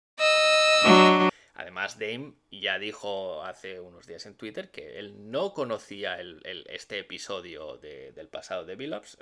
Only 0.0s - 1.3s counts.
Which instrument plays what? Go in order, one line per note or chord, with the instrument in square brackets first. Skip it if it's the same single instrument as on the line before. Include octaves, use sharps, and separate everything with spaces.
[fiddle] D#5 E6
[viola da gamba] F#3 D4